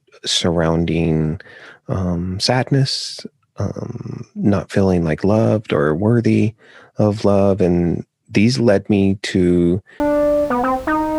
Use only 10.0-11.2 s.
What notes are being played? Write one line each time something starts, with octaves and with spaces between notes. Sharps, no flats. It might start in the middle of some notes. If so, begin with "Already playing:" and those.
Already playing: D4
B3
C4
D#4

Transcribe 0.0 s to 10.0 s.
surrounding um, sadness, um, not feeling like loved or worthy of love. And these led me to